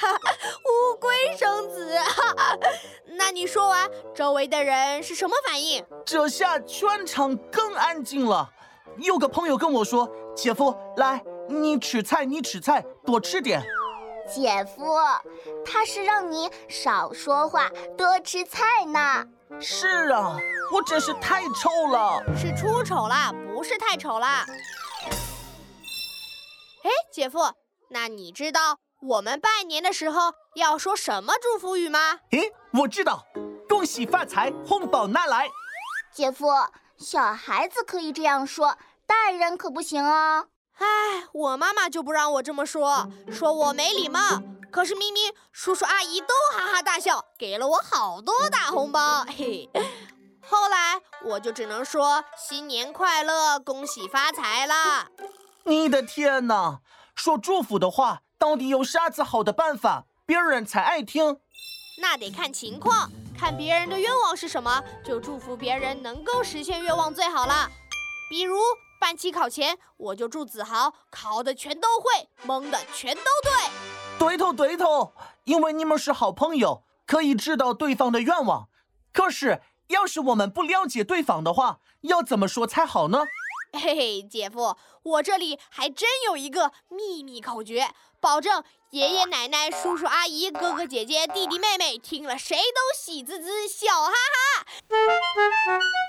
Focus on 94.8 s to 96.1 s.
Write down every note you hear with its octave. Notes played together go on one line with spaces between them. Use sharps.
A4
F5
C6
G#4
A5
F#4
F#6
F#5